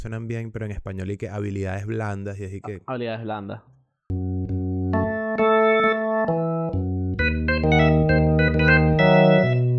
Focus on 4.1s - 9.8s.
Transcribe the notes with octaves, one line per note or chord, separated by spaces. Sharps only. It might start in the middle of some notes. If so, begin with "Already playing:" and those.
Already playing: F#2
F#2
A3
A3 A4
A3
E3
F#2
D#2 B4
C5
D#3
F#5
E5
D#2 C5
B4
D#3
B4
C5
F#3 E5
B2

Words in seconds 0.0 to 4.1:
suenan bien, pero en español y que habilidades blandas y así que Habilidades blandas.